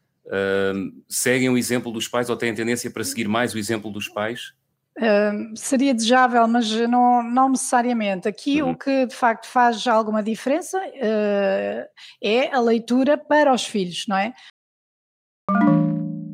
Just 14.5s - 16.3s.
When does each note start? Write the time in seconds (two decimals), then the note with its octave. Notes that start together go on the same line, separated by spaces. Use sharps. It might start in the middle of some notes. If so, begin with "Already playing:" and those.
15.49 G3
15.55 A3
15.61 D4
15.67 E3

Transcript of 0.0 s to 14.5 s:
uh, seguem o exemplo dos pais ou têm tendência para seguir mais o exemplo dos pais? Uh, seria desejável, mas não, não necessariamente. Aqui uhum. o que de facto faz alguma diferença uh, é a leitura para os filhos, não é?